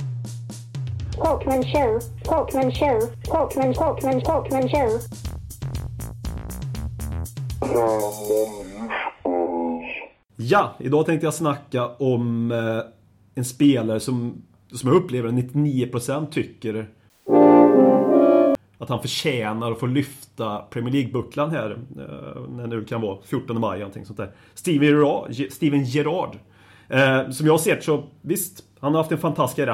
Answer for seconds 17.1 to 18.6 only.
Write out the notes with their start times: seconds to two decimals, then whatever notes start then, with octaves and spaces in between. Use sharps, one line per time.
17.29 A#2 F3 D4 F4 G4 G#4
17.73 C#3 G3 G#3 C4
18.08 C#4 D4 E4 F4 D5 D#5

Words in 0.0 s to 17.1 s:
Talkman show, Talkman show, Talkman, Talkman, Talkman show. Ja, idag tänkte jag snacka om eh, en spelare som, som jag upplever att 99% tycker